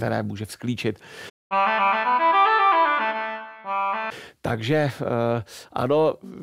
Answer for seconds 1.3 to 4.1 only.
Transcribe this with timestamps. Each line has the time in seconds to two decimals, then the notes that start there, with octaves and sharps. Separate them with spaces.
1.52 G3
1.66 A3
1.79 G3
1.92 A3
2.05 B3
2.19 E4
2.33 G4
2.46 A4
2.59 G4
2.72 E4
2.86 D4
2.99 A3
3.13 A3
3.66 G3
3.93 A3